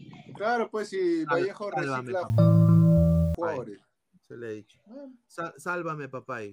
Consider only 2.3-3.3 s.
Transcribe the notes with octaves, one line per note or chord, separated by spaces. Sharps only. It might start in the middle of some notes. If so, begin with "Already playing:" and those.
Already playing: A2
E3 D5
E3
E2